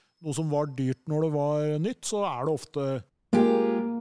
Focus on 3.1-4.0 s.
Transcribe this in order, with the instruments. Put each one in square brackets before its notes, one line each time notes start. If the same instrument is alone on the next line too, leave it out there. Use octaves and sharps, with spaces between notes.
[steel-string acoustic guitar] G#3 F4 G4 [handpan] A#3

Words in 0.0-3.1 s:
noe som var dyrt når det var nytt, så er det ofte